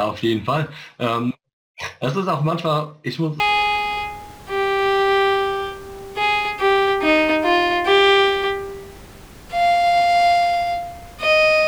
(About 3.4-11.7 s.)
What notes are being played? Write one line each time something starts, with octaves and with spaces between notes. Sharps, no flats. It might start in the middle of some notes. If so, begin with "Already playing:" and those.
Already playing: G#4
G4
G#4
G4
D#4
F4
G4
F5
D#5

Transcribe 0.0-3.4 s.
auf jeden Fall. Ähm, es ist auch manchmal, ich muss